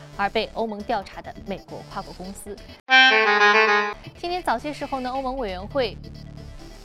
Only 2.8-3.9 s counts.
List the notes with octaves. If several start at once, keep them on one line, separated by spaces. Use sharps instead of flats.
C4
A3
G#3
G#3
A3
G#3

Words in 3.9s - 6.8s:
今天早些时候呢，欧盟委员会